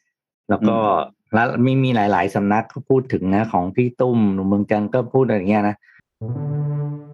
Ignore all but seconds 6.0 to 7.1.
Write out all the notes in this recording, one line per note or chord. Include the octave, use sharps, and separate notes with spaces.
A2
B2
D3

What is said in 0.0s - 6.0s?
แล้วก็แล้วมีมีหลาย ๆ สำนักก็พูดถึงนะ ของพี่ตุ้มหนุ่มเมืองกันก็พูดอะไรเงี้ยนะ